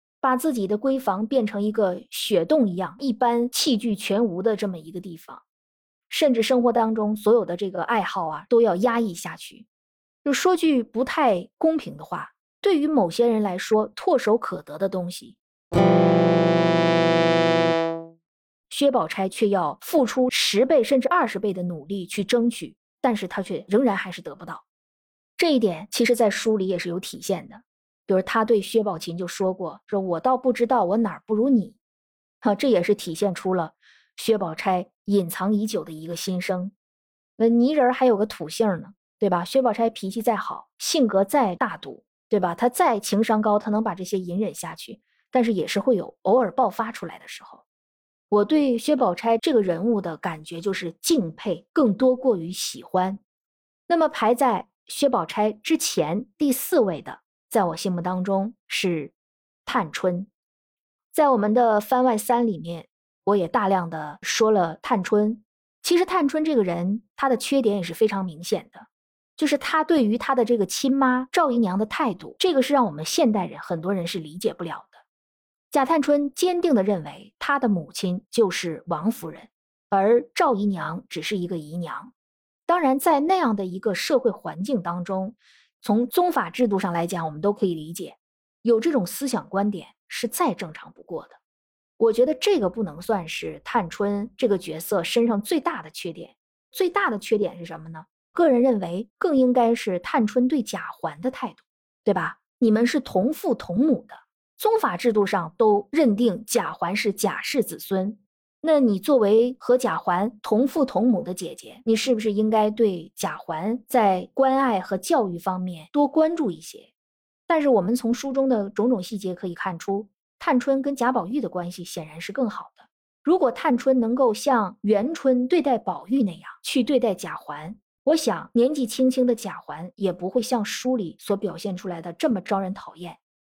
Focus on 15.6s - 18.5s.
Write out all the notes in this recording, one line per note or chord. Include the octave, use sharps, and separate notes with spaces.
B2 E3 F3 G3